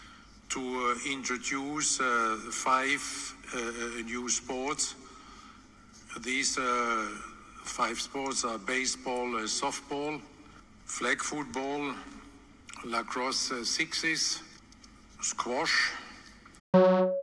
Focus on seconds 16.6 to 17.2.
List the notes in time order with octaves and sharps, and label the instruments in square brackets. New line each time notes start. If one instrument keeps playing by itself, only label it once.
[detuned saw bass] F#3 [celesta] C#5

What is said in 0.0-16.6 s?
to uh, introduce uh, five uh, uh, new sports. These uh, five sports are baseball, uh, softball, flag football, lacrosse uh, sixes, squash,